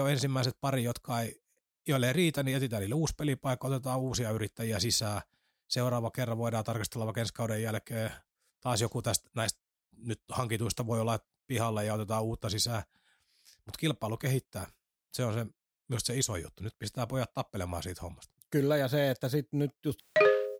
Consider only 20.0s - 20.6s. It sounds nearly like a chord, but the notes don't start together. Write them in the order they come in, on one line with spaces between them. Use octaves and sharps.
D#5 G#4 C5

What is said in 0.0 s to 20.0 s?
jo ensimmäiset pari, jotka ei, joille ei riitä, niin etsitään niille uusi pelipaikka, otetaan uusia yrittäjiä sisään. Seuraava kerran voidaan tarkastella vaikka ensi kauden jälkeen taas joku tästä näistä nyt hankituista voi olla pihalla ja otetaan uutta sisään. Mutta kilpailu kehittää. Se on se, myös se iso juttu. Nyt pistetään pojat tappelemaan siitä hommasta. Kyllä, ja se, että sit nyt just